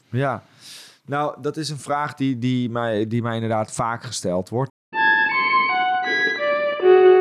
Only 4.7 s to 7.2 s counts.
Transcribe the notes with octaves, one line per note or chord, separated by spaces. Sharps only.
A5 G#6
C6 C#7
F#5
G#6 B6
D5
F#4 G#4